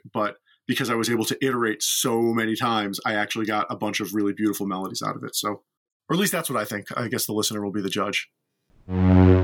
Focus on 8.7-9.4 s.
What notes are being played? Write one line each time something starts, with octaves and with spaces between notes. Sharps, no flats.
F#2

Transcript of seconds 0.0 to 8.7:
But because I was able to iterate so many times, I actually got a bunch of really beautiful melodies out of it. So, or at least that's what I think. I guess the listener will be the judge.